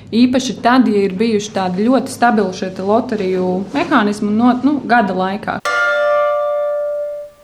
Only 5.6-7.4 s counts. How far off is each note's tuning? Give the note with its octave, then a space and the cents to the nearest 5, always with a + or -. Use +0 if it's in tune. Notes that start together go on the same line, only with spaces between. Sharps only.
D5 +0 F5 +15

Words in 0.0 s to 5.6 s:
Īpaši tad, ja ir bijuši tādi ļoti stabili šie loteriju mehānismi no nu, gada laikā,